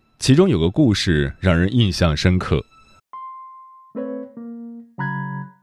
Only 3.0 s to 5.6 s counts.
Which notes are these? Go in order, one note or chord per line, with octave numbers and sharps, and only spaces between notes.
C6
A3 C4 B4 C#5
A#3
C#3 F#3 A#5 B5 F#6 G#6